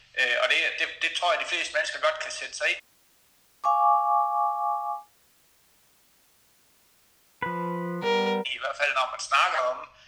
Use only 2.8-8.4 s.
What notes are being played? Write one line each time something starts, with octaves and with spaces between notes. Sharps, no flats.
F5 G#5 C#6 D6
F3 B4
G3 B3 A#4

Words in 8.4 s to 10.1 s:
i, i hvert fald når man snakker om,